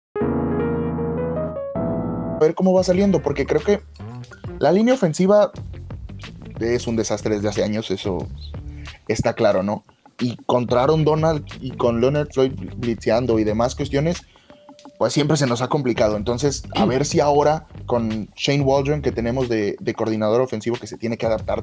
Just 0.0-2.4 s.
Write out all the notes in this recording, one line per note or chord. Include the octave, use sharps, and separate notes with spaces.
G#4
E2 C#3 E3 A#3 A#4
G#4
A#4
A#4
B4
D#5
D#5
C#5
A#1 G#2 E3 B3 E5